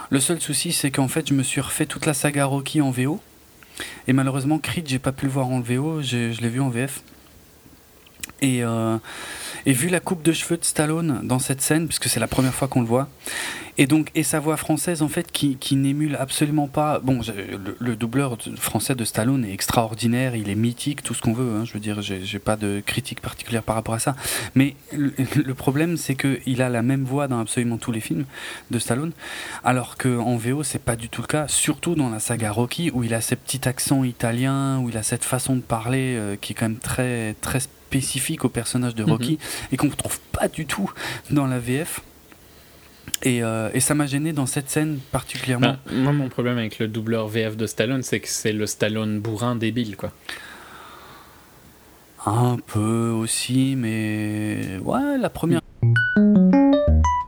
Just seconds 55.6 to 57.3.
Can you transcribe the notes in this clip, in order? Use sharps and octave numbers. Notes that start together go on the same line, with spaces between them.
A#2
F#6
G#3
F#3
C#4
D5
D#2
B5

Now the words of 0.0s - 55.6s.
Le seul souci, c'est qu'en fait, je me suis refait toute la saga Rocky en VO. Et malheureusement, Creed, j'ai pas pu le voir en VO, je l'ai vu en VF. Et, euh, et vu la coupe de cheveux de Stallone dans cette scène, puisque c'est la première fois qu'on le voit, et donc et sa voix française en fait qui, qui n'émule absolument pas. Bon, le, doubleur français de Stallone est extraordinaire, il est mythique, tout ce qu'on veut. Hein, je veux dire, j'ai pas de critique particulière par rapport à ça. Mais le, problème, c'est que il a la même voix dans absolument tous les films de Stallone, alors qu'en VO c'est pas du tout le cas. Surtout dans la saga Rocky où il a ce petit accent italien, où il a cette façon de parler euh, qui est quand même très très spécifique au personnage de Rocky mhm. et qu'on ne trouve pas du tout dans la VF. Et, euh, et ça m'a gêné dans cette scène particulièrement. Bah, moi, mon problème avec le doubleur VF de Stallone, c'est que c'est le Stallone bourrin débile, quoi. Un peu aussi, mais ouais, la première.